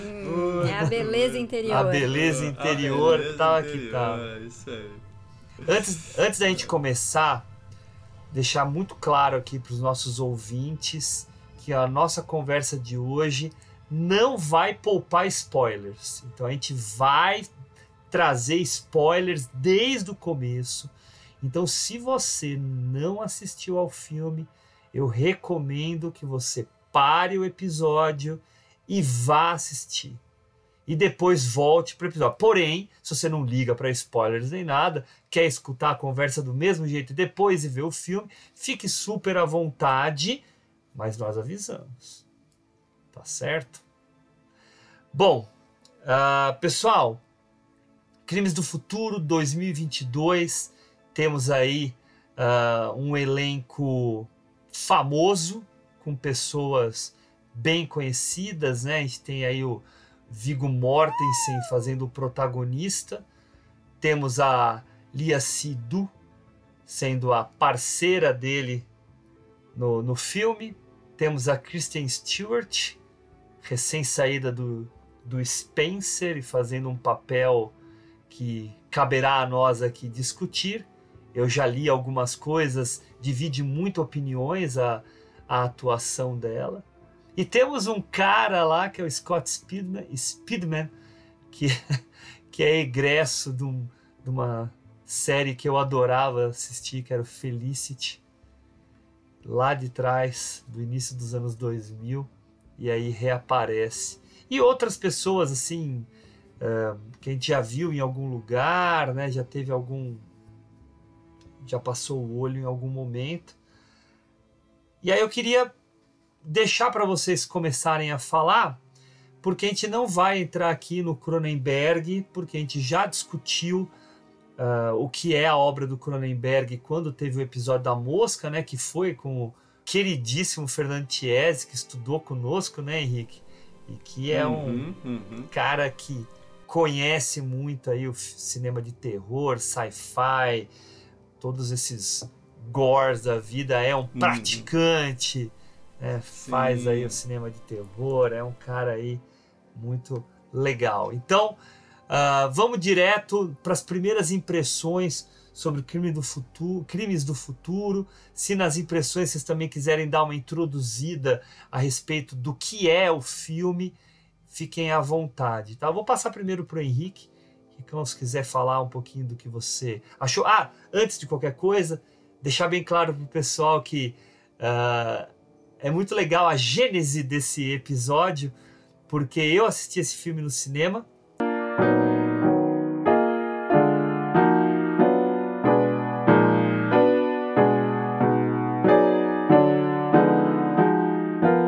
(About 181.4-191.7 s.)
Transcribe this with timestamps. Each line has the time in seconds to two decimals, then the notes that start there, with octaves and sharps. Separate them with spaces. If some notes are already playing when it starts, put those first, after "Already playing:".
Already playing: A#3 D4 F4
181.78 A#2 F#3 B3 D#4
182.42 D#3 F#3 B3
183.06 A#3 F4 G#4 D#5
183.70 D3 G#3 D4 F4
184.34 F3 A#3 D#4 F#4
184.99 F#3 B3 D4 F4
185.64 B2 G#3 D4 G#4 B4
186.27 A#2 F3 G#3 D#4
186.91 B3 D4 F#4 B4
187.56 B2 G#3 D4 G#4
188.20 B2 G#3 D#4
188.84 F#3 B3 D#4 G#4 D5
189.49 D3 F#3 D4
190.13 D3 F3 G#3 B3 D#4
190.77 F3 G#3 D#4 F#4
191.42 F3 B3 F4 A#4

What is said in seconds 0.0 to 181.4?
Hum, é a beleza interior. A beleza interior, A beleza tal que interior, tal. é Isso aí. Antes, antes da gente começar, deixar muito claro aqui para os nossos ouvintes que a nossa conversa de hoje não vai poupar spoilers. Então a gente vai trazer spoilers desde o começo. Então, se você não assistiu ao filme, eu recomendo que você pare o episódio e vá assistir. E depois volte para o episódio. Porém, se você não liga para spoilers nem nada, quer escutar a conversa do mesmo jeito depois e ver o filme, fique super à vontade, mas nós avisamos. Tá certo? Bom, ah, pessoal, Crimes do Futuro 2022. Temos aí uh, um elenco famoso, com pessoas bem conhecidas, né? A gente tem aí o Viggo Mortensen fazendo o protagonista. Temos a Lia Sidhu sendo a parceira dele no, no filme. Temos a Kristen Stewart, recém-saída do, do Spencer e fazendo um papel que caberá a nós aqui discutir. Eu já li algumas coisas, divide muito opiniões a, a atuação dela. E temos um cara lá que é o Scott Speedman, Speedman que, que é egresso de, um, de uma série que eu adorava assistir, que era o Felicity, lá de trás, do início dos anos 2000, e aí reaparece. E outras pessoas, assim, uh, que a gente já viu em algum lugar, né? Já teve algum. Já passou o olho em algum momento. E aí eu queria deixar para vocês começarem a falar, porque a gente não vai entrar aqui no Cronenberg, porque a gente já discutiu uh, o que é a obra do Cronenberg quando teve o episódio da Mosca, né, que foi com o queridíssimo Fernando Tiesi, que estudou conosco, né, Henrique? E que é um uhum, uhum. cara que conhece muito aí o cinema de terror, sci-fi, todos esses gores da vida, é um uhum. praticante, né, faz aí o cinema de terror, é um cara aí muito legal. Então, uh, vamos direto para as primeiras impressões sobre crime do futuro, crimes do futuro. Se nas impressões vocês também quiserem dar uma introduzida a respeito do que é o filme, fiquem à vontade. Tá? Eu vou passar primeiro para o Henrique. Ricão, se quiser falar um pouquinho do que você achou. Ah, antes de qualquer coisa, deixar bem claro para o pessoal que uh, é muito legal a gênese desse episódio, porque eu assisti esse filme no cinema,